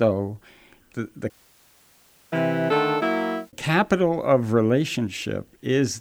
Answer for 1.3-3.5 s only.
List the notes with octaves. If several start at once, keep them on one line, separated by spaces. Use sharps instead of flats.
C3 E3
D3 D#3 A3 D4 A4
F#3 A#3 E4